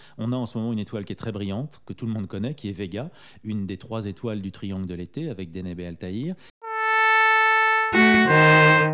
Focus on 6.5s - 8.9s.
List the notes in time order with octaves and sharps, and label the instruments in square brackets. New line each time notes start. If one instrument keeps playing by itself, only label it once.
[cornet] A4
[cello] A3 F#4
[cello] D#3 [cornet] C5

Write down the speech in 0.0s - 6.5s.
On a en ce moment une étoile qui est très brillante, que tout le monde connaît, qui est Vega, une des trois étoiles du triangle de l'été avec Deneb et Altaïr.